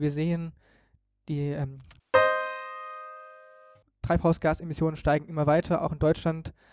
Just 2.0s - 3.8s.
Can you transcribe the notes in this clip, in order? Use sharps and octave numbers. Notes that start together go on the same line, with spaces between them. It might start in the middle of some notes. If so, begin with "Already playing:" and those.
C5 D#5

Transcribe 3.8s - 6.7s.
Treibhausgasemissionen steigen immer weiter, auch in Deutschland,